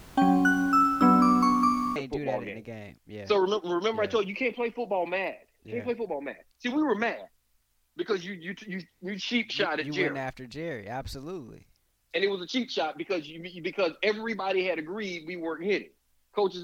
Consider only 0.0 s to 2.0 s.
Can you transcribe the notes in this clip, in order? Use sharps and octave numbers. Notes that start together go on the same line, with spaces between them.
F#3 C#4 G5
F#6
E6
F#3 B3 D4 E6
D6
C#6
D6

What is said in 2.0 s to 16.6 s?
a can't do football that game. in a game. Yeah. So remember, remember I told you you can't play football mad. You Yeah. can't play football mad. See, we were mad because you you you you cheap shot at you Jerry, went after Jerry, absolutely. and it was a cheap shot because you because everybody had agreed we weren't hitting. Coaches